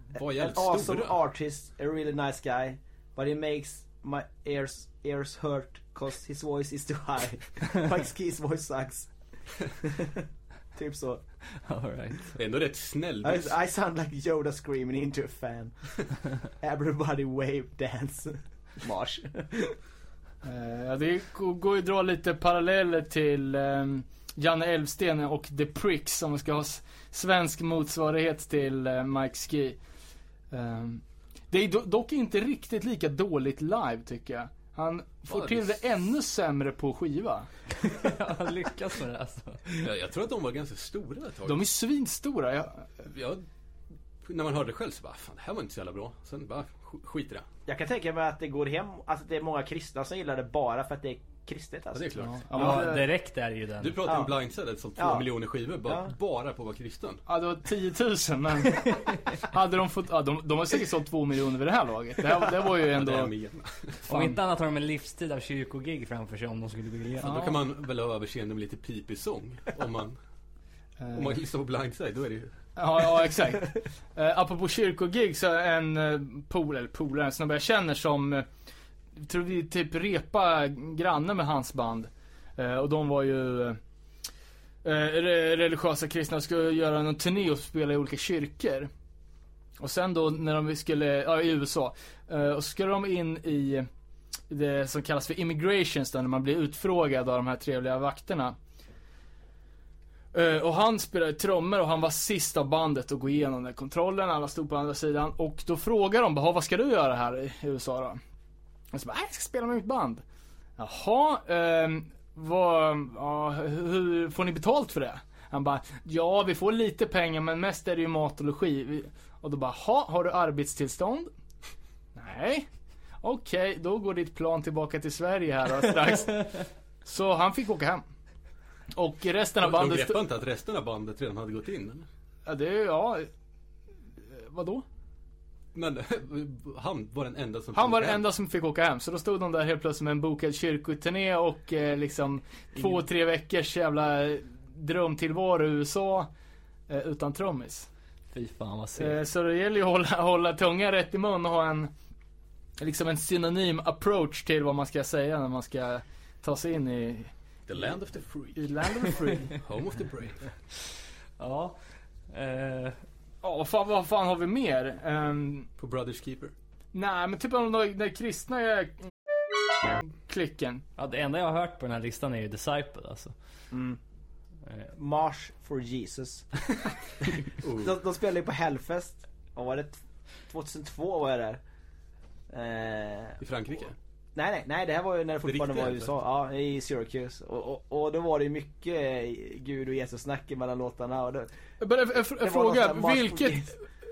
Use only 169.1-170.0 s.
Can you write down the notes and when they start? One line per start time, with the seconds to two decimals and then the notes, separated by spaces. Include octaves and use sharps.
169.28 D5
169.50 G#4 C#6 F#6 B6
169.69 E5 F5 B5 E6
169.83 A#1 A2 C6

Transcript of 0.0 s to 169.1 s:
var jävligt awesome stora. artist, a really nice guy. But he makes my ears, ears hurt cause his voice is too high. Mike Skis voice sucks. typ så. Alright. Ändå rätt snäll I. I sound like Yoda screaming into a fan. Everybody wave dance. Marsch. Eh, ja, det går ju att dra lite paralleller till ehm, Janne Elfsten och The Pricks om vi ska ha svensk motsvarighet till eh, Mike Ski. Ehm, det är do- dock inte riktigt lika dåligt live tycker jag. Han får Ja, till det- ännu sämre på skiva. Han lyckas med det alltså. Jag, jag tror att de var ganska stora ett tag. De är svinstora. Jag, jag, när man hörde det själv så bara, fan det här var inte så jävla bra. Sen bara, sk- skit i det. Jag kan tänka mig att det går hem, alltså det är många kristna som gillar det bara för att det är kristet Ja, alltså. det är klart. Ja, men- direkt är ju den. Du pratar om Ja. Blindside, ett sålt två Ja. miljoner skivor bara, Ja. bara på att vara kristen. ja, det var 10 000 men hade de fått, ja, de, de har säkert sålt 2 miljoner vid det här laget. Det, här, det var ju Ja, ändå... Om inte annat har de en livstid av kyrkogig framför sig om de skulle vilja. Fan, Då kan man väl ha överseende med lite pipig sång. Om man, eh, om man lyssnar på Blindside, då är det ju... Ja, ja exakt. Uh, apropå kyrkogig så är en uh, polare, eller polare, en snubbe jag känner som, uh, tror vi typ repa granne med hans band. Eh, och de var ju eh, re- religiösa kristna och skulle göra någon turné och spela i olika kyrkor. Och sen då när de skulle, ja i USA, eh, och så skulle de in i det som kallas för immigrations då, när man blir utfrågad av de här trevliga vakterna. Eh, och han spelade trummor och han var sist av bandet att gå igenom den kontrollen. Alla stod på andra sidan. Och då frågar de bara, vad ska du göra här i USA då? Och så bara, "Nej, jag ska spela med mitt band. Jaha, ehm, vad, ja, hur får ni betalt för det? Han bara, ja vi får lite pengar men mest är det ju mat och logi. Och då bara, ha, har du arbetstillstånd? Nej. Okej, då går ditt plan tillbaka till Sverige här då, strax. Så han fick åka hem. Och resten av De, de bandet... greppade inte att resten av bandet redan hade gått in eller? Ja, det ja... eh, Vadå? Men han var den enda som Han var den enda som fick åka hem, så då stod de där helt plötsligt med en bokad kyrkoturné och eh, liksom två, tre veckors jävla drömtillvaro i USA eh, utan trummis. Fy fan vad segt. Eh, så det gäller ju att hålla, hålla tungan rätt i mun och ha en liksom en synonym approach till vad man ska säga när man ska ta sig in i, The land of the free. i land of the free. Home of the brave. Ja. Eh, Ja, vad fan, vad fan har vi mer? Ehm, På Brothers Keeper. nej, men typ av den där kristna